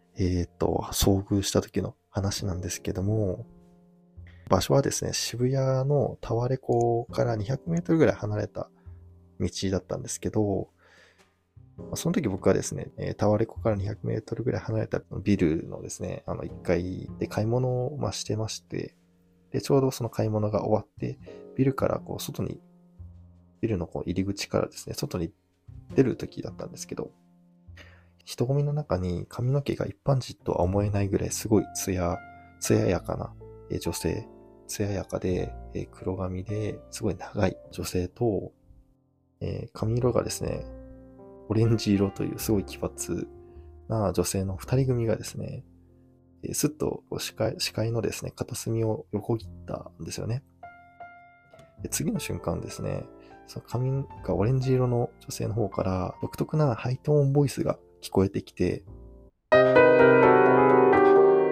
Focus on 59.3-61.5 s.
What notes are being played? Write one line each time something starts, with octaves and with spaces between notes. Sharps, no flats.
C3 D#5
D#3 B4
C3 A#4
F#3 A4
C3
G#4
F#3
D#3 G4
D#3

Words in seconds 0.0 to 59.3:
えっ、と、遭遇した時の話なんですけども、場所はですね、渋谷 のタワレコから200メートルぐらい離れた 道だったんですけど、その時僕はですね、タワレコから200メートルぐらい離れたビルのですね、あの1階で買い物をしてまして、で、ちょうどその買い物が終わって、ビルからこう外に、ビルのこう入り口からですね、外に出る時だったんですけど、人混みの中に髪の毛が一般人とは思えないぐらいすごいツヤ、ツヤやかな女性、艶やかで、えー黒髪で、すごい長い女性と、えー髪色がですね、オレンジ色というすごい奇抜な女性の二人組がですね、えーすっと視界視界のですね、片隅を横切ったんですよね。で次の瞬間ですね、その髪がオレンジ色の女性の方から独特なハイトーンボイスが聞こえてきて、